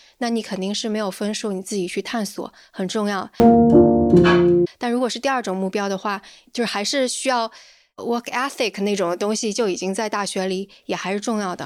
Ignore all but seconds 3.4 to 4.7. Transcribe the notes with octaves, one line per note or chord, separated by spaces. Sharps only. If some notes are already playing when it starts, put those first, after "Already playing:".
Already playing: A#3
D4 F4
F3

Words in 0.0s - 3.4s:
那你肯定是没有分数，你自己去探索很重要。